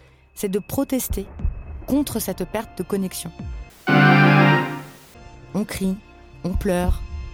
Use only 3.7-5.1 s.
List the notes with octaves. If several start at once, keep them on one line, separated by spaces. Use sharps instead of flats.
D3 G3 C4 F4 F#5
G5
G#5
A#5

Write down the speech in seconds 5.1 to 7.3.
On crie, on pleure,